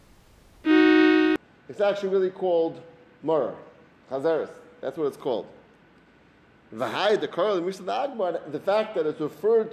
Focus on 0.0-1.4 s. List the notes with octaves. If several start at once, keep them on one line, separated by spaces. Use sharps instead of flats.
D#4 F#4